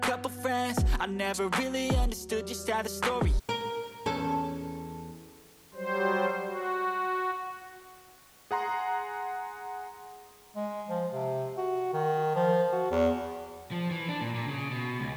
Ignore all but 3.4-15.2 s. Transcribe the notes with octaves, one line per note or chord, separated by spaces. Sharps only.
A#4
E2 C#4 A4
F#3 G3 C5
F#4
G#4 F#5 A#5 C6
G#3
F3
C3
F#4
D#3
F3
F#4
E2
F3
E3
D4
A#2
A#2
C#3
B2
C#2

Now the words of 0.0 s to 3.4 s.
couple friends. I never really understood just how the story